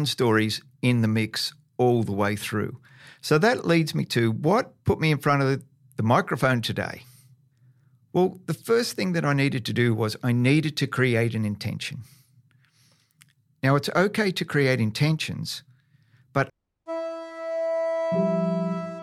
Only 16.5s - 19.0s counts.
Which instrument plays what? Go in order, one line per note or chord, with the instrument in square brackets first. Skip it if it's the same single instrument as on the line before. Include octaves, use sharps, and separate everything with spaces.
[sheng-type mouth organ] E4 E5
[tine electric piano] F3 G3 G4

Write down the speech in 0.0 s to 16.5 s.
stories in the mix all the way through. So that leads me to what put me in front of the microphone today. Well, the first thing that I needed to do was I needed to create an intention. Now, it's okay to create intentions, but